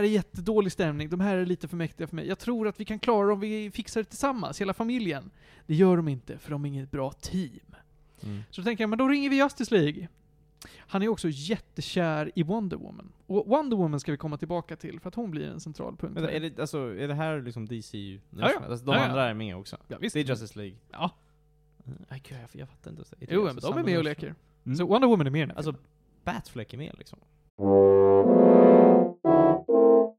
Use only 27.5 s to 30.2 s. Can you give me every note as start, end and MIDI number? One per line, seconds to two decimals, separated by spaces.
27.61 28.21 43
28.24 29.04 53
28.24 29.04 54
28.24 29.04 56
28.24 29.04 57
28.24 29.04 59
29.26 29.52 40
29.26 29.52 50
29.26 29.52 51
29.26 29.52 53
29.26 29.52 64
29.26 29.52 66
29.69 30.00 57
29.69 30.00 60
29.69 30.00 64
29.69 30.00 70